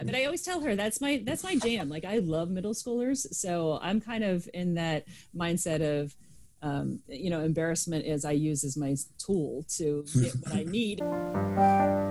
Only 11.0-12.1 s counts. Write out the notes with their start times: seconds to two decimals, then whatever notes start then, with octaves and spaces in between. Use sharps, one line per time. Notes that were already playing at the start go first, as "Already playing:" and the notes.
Already playing: F3 D4
11.12 F4
11.34 G2
11.57 G3 G5
11.79 D4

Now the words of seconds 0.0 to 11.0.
But i always tell her that's my that's my jam. Like i love middle schoolers so i'm kind of in that mindset of um, you know embarrassment is i use as my tool to get what i need